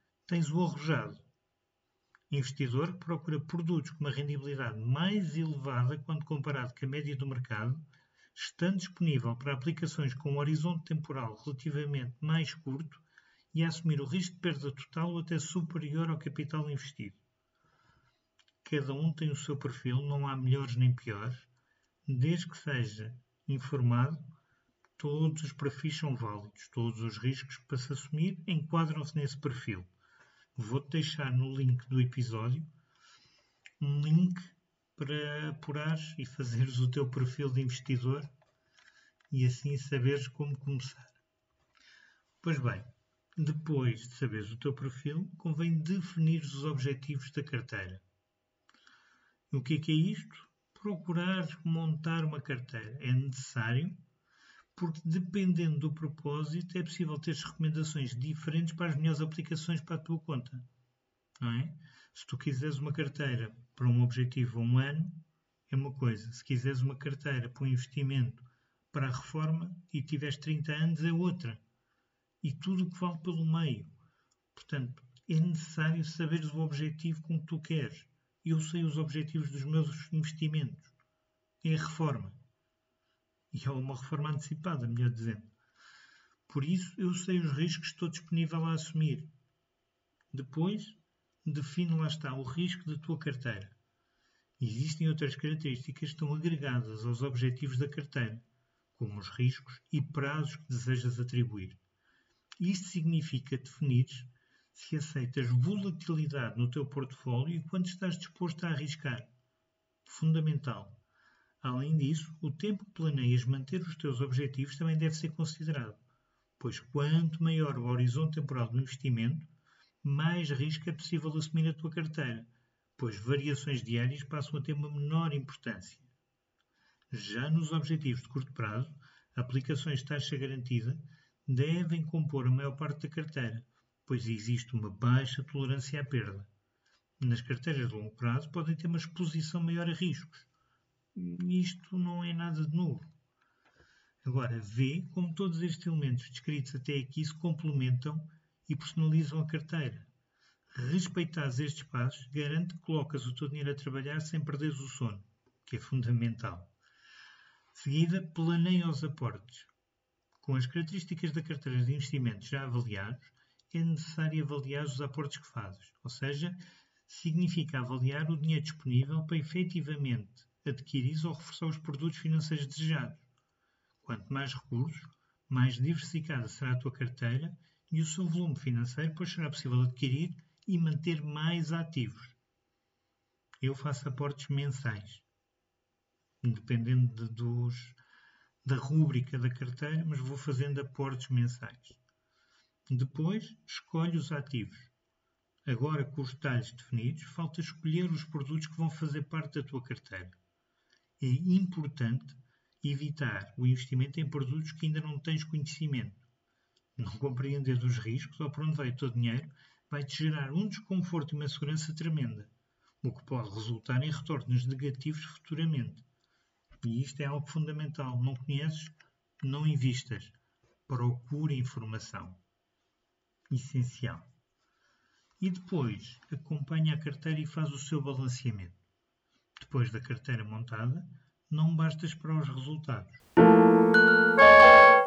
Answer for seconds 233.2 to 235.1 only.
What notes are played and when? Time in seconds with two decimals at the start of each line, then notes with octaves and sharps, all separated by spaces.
233.37 F3 A3 A#3 E4
233.94 F#6
234.08 F6
234.39 C#5 D#5 G#5 C#6
234.60 B4 G5 C#6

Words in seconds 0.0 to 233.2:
tens o arrojado, investidor que procura produtos com uma rendibilidade mais elevada quando comparado com a média do mercado, estando disponível para aplicações com um horizonte temporal relativamente mais curto e assumir o risco de perda total ou até superior ao capital investido. Cada um tem o seu perfil, não há melhores nem piores. Desde que seja informado, todos os perfis são válidos, todos os riscos para se assumir enquadram-se nesse perfil. Vou-te deixar no link do episódio um link para apurares e fazeres o teu perfil de investidor e assim saberes como começar. Pois bem, depois de saberes o teu perfil, convém definir os objetivos da carteira. O que é que é isto? Procurar montar uma carteira. É necessário porque dependendo do propósito é possível ter recomendações diferentes para as melhores aplicações para a tua conta. Não é? Se tu quiseres uma carteira para um objetivo a um ano, é uma coisa. Se quiseres uma carteira para um investimento para a reforma e tiveres 30 anos, é outra e tudo o que vale pelo meio. Portanto, é necessário saberes o objetivo com que tu queres. Eu sei os objetivos dos meus investimentos. É a reforma. E é uma reforma antecipada, melhor dizendo. Por isso, eu sei os riscos que estou disponível a assumir. Depois, define lá está o risco da tua carteira. Existem outras características que estão agregadas aos objetivos da carteira, como os riscos e prazos que desejas atribuir. Isto significa definir se aceitas volatilidade no teu portfólio e quanto estás disposto a arriscar. Fundamental. Além disso, o tempo que planeias manter os teus objetivos também deve ser considerado, pois quanto maior o horizonte temporal do investimento, mais risco é possível assumir a tua carteira, pois variações diárias passam a ter uma menor importância. Já nos objetivos de curto prazo, aplicações de taxa garantida devem compor a maior parte da carteira, pois existe uma baixa tolerância à perda. Nas carteiras de longo prazo podem ter uma exposição maior a riscos. Isto não é nada de novo. Agora, vê como todos estes elementos descritos até aqui se complementam e personalizam a carteira. Respeitares estes passos garante que colocas o teu dinheiro a trabalhar sem perderes o sono, que é fundamental. Seguida, planeia os aportes. Com as características da carteira de investimentos já avaliados, é necessário avaliar os aportes que fazes, ou seja, significa avaliar o dinheiro disponível para efetivamente adquirir ou reforçar os produtos financeiros desejados. Quanto mais recursos, mais diversificada será a tua carteira e o seu volume financeiro, pois será possível adquirir e manter mais ativos. Eu faço aportes mensais, dependendo de, dos, da rúbrica da carteira, mas vou fazendo aportes mensais. Depois, escolhe os ativos. Agora, com os detalhes definidos, falta escolher os produtos que vão fazer parte da tua carteira. É importante evitar o investimento em produtos que ainda não tens conhecimento. Não compreender os riscos ou por onde vai o teu dinheiro vai-te gerar um desconforto e uma segurança tremenda, o que pode resultar em retornos negativos futuramente. E isto é algo fundamental. Não conheces? Não invistas. Procure informação. Essencial. E depois, acompanha a carteira e faz o seu balanceamento. Depois da carteira montada, não basta esperar os resultados.